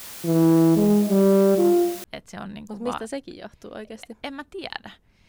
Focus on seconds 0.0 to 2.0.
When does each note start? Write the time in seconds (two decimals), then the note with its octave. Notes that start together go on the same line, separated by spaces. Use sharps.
0.24 E3
0.77 G#3
1.09 G3
1.58 F4